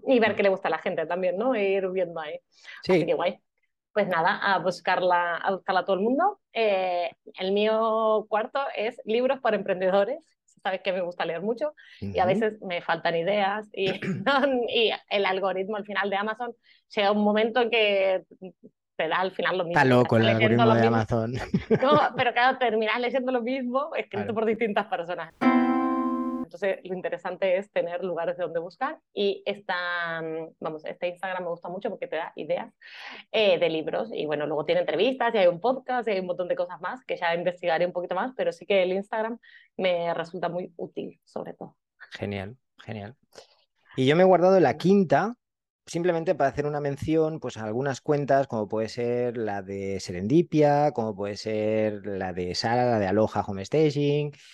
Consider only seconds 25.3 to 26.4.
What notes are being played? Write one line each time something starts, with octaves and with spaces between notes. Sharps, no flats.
B3 C4 E4 C5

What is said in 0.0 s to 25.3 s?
Y ver qué le gusta a la gente también, ¿no? E ir viendo ahí. Sí. Así que guay. Pues nada, a buscarla, a buscarla a todo el mundo. Eh, el mío cuarto es libros para emprendedores. Sabes que me gusta leer mucho y a veces me faltan ideas y, y el algoritmo al final de Amazon llega un momento en que te da al final lo mismo. Está loco el algoritmo de Amazon. No, pero claro, terminas leyendo lo mismo escrito por distintas personas.